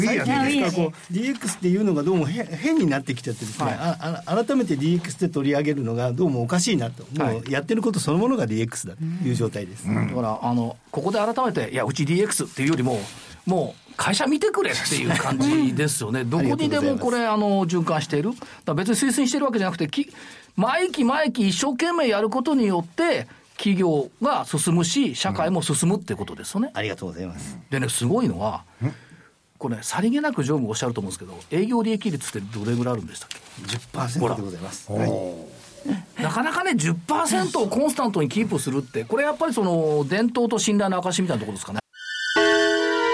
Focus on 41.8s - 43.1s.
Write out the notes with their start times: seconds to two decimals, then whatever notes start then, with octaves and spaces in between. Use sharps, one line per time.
41.93 F#6 G6 A6
42.36 E4 G#4 E5
42.71 A#4 B5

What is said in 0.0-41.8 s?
ウィア DX。DX っていうのがどうも変になってきちゃってですね、はい、改めて DX って取り上げるのがどうもおかしいなと。もうやってることそのものが DX だという状態です。だから、あの、ここで改めて、いや、うち DX っていうよりも、もう会社見てくれっていう感じですよね。どこにでもこれ、あの、循環している。だ別に推進してるわけじゃなくて、き毎期毎期一生懸命やることによって、企業が進むし、社会も進むってことですよね。ありがとうございます。でね、すごいのは、これ、ね、さりげなく常務おっしゃると思うんですけど、営業利益率ってどれぐらいあるんでしたっけ ?10% でございます。はい なかなかね、10%をコンスタントにキープするって、これやっぱりその伝統と信頼の証みたいなところですかね？